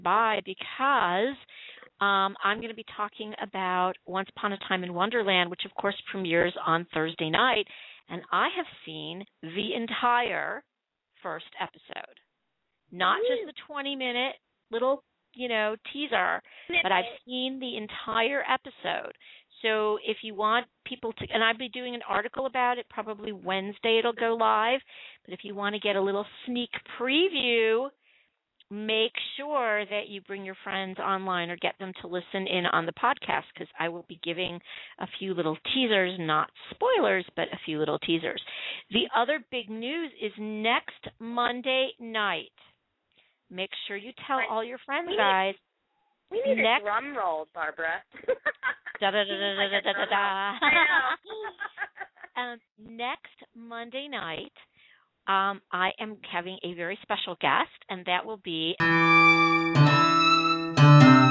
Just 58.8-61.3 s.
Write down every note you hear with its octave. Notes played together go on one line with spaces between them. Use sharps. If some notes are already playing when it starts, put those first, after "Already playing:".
Already playing: E3
D6
D3
E3 E6
D3 E6
C3